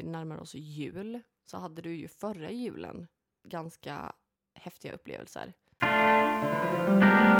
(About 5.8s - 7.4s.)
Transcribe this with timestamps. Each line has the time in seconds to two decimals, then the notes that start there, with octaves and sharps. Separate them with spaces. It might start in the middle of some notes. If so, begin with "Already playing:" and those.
5.82 A3 D4 F4
6.42 D3
6.52 E3
6.62 F3
6.72 F3
6.87 G3
7.02 G#3 B3 D4 G4 A#4
7.17 A3